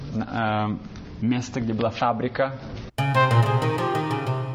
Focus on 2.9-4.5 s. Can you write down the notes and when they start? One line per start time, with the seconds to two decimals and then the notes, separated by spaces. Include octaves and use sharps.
2.98 C#3
3.14 C3 C5
3.31 A#2
3.43 C#3
3.46 C3 G#4
3.62 D#3
3.78 F3 G4
3.95 D#3
4.11 C#3
4.27 C3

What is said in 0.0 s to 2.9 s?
на э, место, где была фабрика